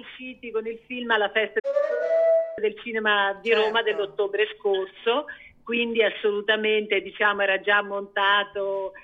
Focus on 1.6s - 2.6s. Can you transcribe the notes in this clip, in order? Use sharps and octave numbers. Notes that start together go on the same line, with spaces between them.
C#5
D5
D#5
B4
E5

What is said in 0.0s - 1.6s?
usciti con il film alla festa